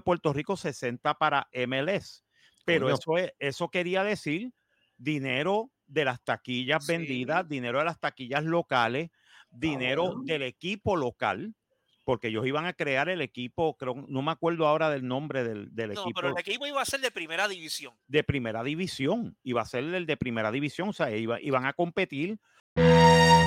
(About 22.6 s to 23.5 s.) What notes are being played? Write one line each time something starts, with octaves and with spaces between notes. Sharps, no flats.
E2 B4 A#5